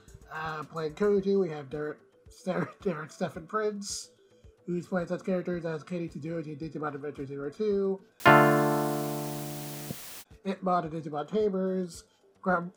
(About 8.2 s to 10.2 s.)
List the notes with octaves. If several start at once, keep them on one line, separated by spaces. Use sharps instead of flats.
D3 A3 F4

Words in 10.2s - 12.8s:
Impmon in Digimon Tamers, Grum-